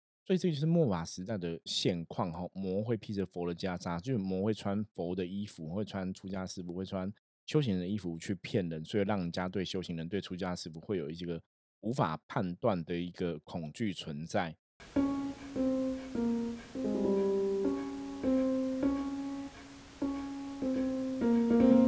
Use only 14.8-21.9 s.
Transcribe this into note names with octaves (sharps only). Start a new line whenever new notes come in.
C#4
C4
A#3
C4
G#3
G3
G3
C#4
C4
C#4
C#4
C4
C4
A#3
A#3
C4
A#3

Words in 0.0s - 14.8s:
所以这就是末法时代的现况哈，魔会披着佛的袈裟，就是魔会穿佛的衣服，会穿出家师傅会穿修行人的衣服去骗人，所以让人家对修行人、对出家师傅会有一个无法判断的一个恐惧存在，